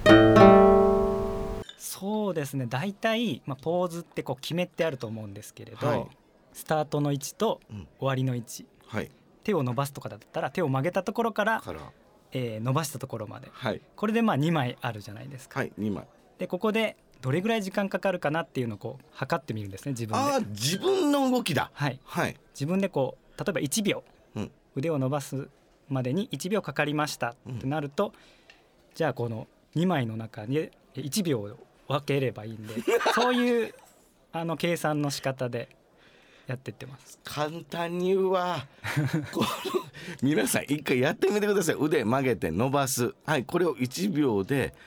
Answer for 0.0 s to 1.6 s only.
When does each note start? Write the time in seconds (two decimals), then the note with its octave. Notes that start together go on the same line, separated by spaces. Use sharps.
0.06 A2 D#5
0.36 G3 A3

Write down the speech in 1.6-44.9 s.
そうですね。大体、まあ、ポーズってこう決めてあると思うんですけれど、はい。スタートの位置とうん。終わりの位置。はい手を伸ばすとかだったら手を曲げたところから、から。えー伸ばしたところまで。はい。これでまあ2枚あるじゃないですか。はい2枚。でここでどれぐらい時間かかるかなっていうのをこう測ってみるんですね自分ああで。自分の動きだ。はい、はい。自分でこう例えば1秒、うん。腕を伸ばす までに1秒かかりましたってなると、じゃあこの2枚の中に1秒を分ければいいんで。そういうあの計算の仕方でやってってます。簡単に言うわ。この皆さん一回やってみてください。腕曲げて伸ばす。はいこれを1秒で。